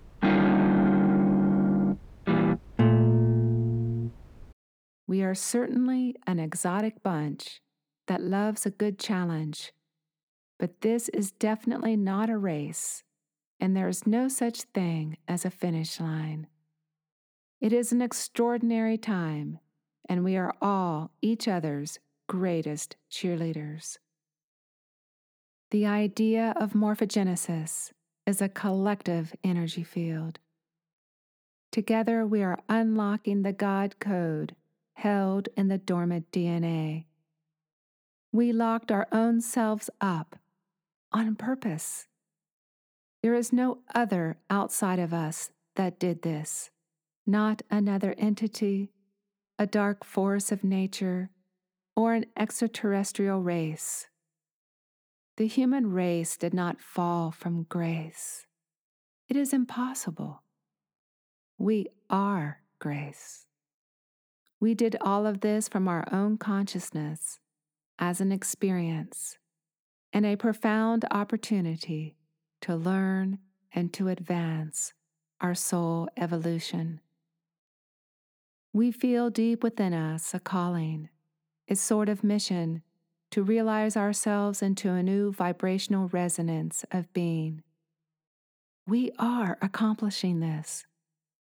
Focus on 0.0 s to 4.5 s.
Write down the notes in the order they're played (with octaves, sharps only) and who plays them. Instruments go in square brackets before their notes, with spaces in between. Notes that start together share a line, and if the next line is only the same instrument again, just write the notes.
[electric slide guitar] D3 G3 A#3 C#4 D#4 F4
A#2 E3 G3
[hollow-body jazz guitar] A#2 A3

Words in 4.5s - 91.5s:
We are certainly an exotic bunch that loves a good challenge, but this is definitely not a race, and there is no such thing as a finish line. It is an extraordinary time, and we are all each other's greatest cheerleaders. The idea of morphogenesis is a collective energy field. Together, we are unlocking the God code held in the dormant DNA. We locked our own selves up on purpose. There is no other outside of us that did this, not another entity, a dark force of nature, or an extraterrestrial race. The human race did not fall from grace. It is impossible. We are grace. We did all of this from our own consciousness as an experience and a profound opportunity to learn and to advance our soul evolution. We feel deep within us a calling, a sort of mission to realize ourselves into a new vibrational resonance of being. We are accomplishing this.